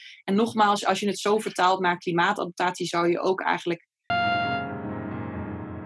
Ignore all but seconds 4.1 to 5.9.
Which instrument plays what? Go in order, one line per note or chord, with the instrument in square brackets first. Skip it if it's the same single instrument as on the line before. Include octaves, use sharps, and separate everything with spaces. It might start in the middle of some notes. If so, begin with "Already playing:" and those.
Already playing: [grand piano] F#2 A#2 [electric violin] F5
[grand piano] G#2 C3
D#3
A#2 C#3
G#2 C3
G#2
F#2 A#2
G#2
F#2 A#2
F2 G#2
G#2
F#2